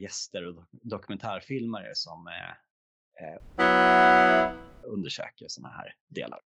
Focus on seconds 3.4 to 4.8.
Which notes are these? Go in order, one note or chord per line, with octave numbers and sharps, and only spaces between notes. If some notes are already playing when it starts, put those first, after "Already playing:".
F#3 B3 E4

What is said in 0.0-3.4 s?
gäster och dok- dokumentärfilmare som eh, eh,